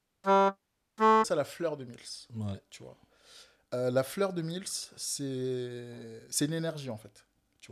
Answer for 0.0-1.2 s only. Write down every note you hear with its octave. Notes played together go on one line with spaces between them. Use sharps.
G3
A3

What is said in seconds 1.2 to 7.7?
ça la fleur de Mills, Ouais. tu vois. Euh, la fleur de Mills, c'est c'est une énergie, en fait, tu